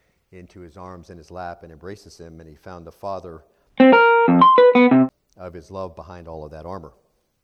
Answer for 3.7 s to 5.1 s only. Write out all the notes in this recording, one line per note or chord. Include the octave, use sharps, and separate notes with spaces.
C4
A#4
F2
C6
B4
B3
C3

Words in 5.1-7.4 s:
of his love behind all of that armor.